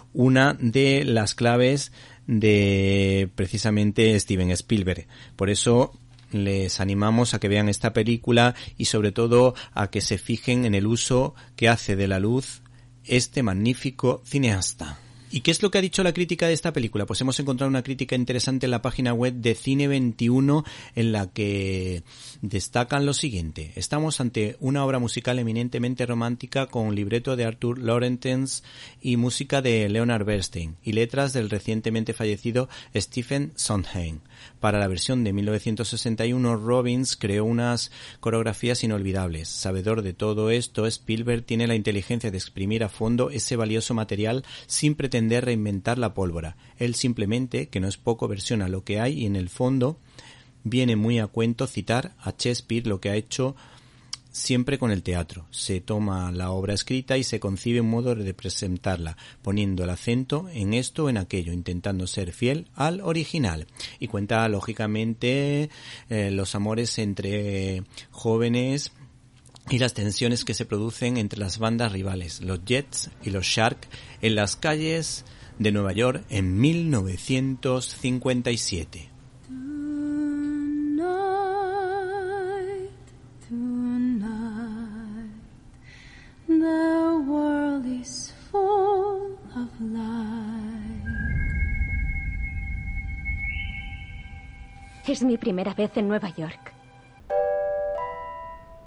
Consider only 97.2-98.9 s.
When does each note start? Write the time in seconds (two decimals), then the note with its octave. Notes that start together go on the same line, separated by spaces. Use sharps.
97.30 B4 D5 G5
97.95 E5 B5